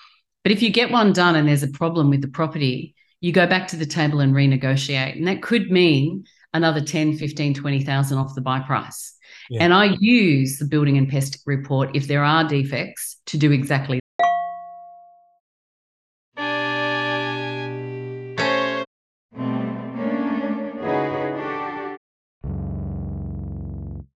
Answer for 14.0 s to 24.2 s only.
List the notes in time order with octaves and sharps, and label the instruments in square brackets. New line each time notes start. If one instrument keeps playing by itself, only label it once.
[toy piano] F5 C#6
[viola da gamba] B2 G4 [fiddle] D4 G#5 [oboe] D5
[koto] A3 C#4 [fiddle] C5 C6 [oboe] C#5
[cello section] B2 G3 A3 C4
A3 A#3 C#4 D4
C#3 D#4 E4 F#4 G#4 B4
D4 F#4 G4 A4
[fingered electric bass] C#2 F#2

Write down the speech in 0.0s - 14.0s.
But if you get one done and there's a problem with the property, you go back to the table and renegotiate. And that could mean another 10, 15, 20,000 off the buy price. Yeah. And I use the building and pest report if there are defects to do exactly